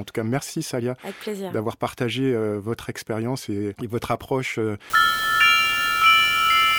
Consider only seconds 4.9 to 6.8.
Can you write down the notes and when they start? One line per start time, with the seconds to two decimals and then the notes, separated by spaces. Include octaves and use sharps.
4.93 E6 F6 A6
5.40 F6 A6 D7 F7
6.02 E6 D7 F#7
6.50 C7